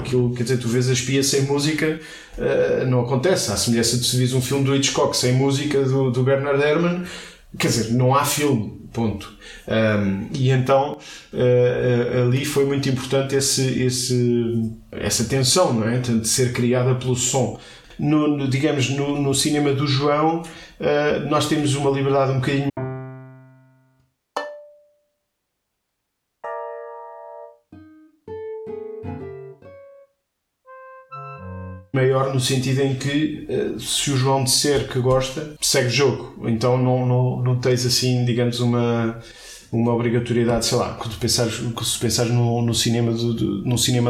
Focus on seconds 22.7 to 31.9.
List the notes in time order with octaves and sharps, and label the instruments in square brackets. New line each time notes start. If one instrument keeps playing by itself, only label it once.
[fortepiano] C3
[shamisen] D5 A5
[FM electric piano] A#4 D5 E5 G#5 A#5
[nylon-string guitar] D#4
A4
A3 B3 G#4
A#2 D3 C4 B4 G#5
C#3 G4 D5 E5
C5 C#5
[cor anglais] C5
[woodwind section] C#3 E6 [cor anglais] C5
[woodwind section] F#2 F#3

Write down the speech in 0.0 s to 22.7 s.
Aquilo, quer dizer, tu vês a espia sem música, uh, não acontece. À semelhança de se vis um filme do Hitchcock sem música do, do Bernard Herrmann, quer dizer, não há filme. Ponto. Um, e então uh, ali foi muito importante esse, esse, essa tensão, não é? De ser criada pelo som. No, no digamos, no, no, cinema do João, uh, nós temos uma liberdade um bocadinho